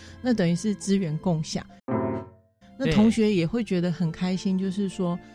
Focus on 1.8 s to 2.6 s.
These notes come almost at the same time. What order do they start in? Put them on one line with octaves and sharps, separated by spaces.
C3 A2 F#2